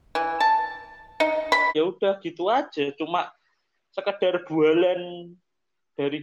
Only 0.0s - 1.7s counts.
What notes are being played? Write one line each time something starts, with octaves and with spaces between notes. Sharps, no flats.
E3
A5
D#4
B5